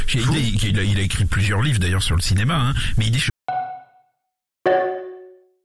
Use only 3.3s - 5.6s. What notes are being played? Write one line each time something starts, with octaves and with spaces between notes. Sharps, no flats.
F#5
F#4 C#5 D#5 F#5 A6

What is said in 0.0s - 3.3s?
il, a, il a écrit plusieurs livres d'ailleurs sur le cinéma, hein, mais il est,